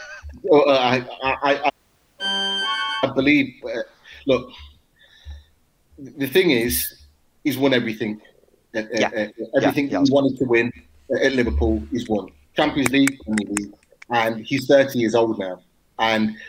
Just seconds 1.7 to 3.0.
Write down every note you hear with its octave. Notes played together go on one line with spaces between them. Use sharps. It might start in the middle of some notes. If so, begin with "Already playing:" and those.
G3 G6
A5 C#6 F#6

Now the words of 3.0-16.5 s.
I believe. Uh, look, the thing is, he's won everything. Uh, uh, Yeah. uh, everything Yeah, yeah. he wanted to win at Liverpool, he's won. Champions League, League, and he's 30 years old now. And